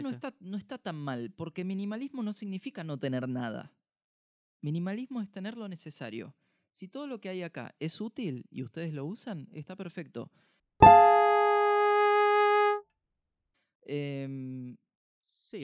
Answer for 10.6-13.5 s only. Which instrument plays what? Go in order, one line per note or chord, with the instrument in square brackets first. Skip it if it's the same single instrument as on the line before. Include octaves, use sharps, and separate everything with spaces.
[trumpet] G#4 [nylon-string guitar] F5 A5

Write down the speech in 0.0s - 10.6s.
no está, no está tan mal, porque minimalismo no significa no tener nada. Minimalismo es tener lo necesario. Si todo lo que hay acá es útil y ustedes lo usan, está perfecto.